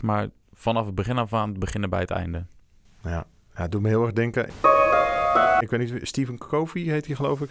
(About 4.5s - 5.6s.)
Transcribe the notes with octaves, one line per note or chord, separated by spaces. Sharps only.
C#5 D#5
D#5 F5
E5 F#5